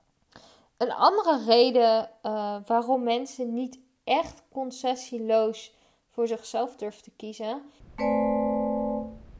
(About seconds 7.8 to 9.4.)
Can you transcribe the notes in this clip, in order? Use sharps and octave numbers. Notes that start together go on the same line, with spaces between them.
A3 C4 B4 C5 D5 G#5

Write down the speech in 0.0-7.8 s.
Een andere reden uh, waarom mensen niet echt concessieloos voor zichzelf durven te kiezen,